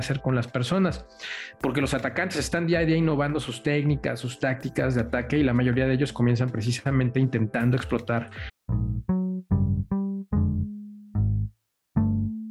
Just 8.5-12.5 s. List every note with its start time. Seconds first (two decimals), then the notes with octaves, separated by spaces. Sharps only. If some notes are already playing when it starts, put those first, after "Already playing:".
8.69 A#1 G#2
9.09 F#3
9.51 G#1 F#2 C#3 G3
9.91 G3
10.32 F#1 F2 D3 G#3
11.15 G#1 G#2
11.96 G1 G2 D3 A3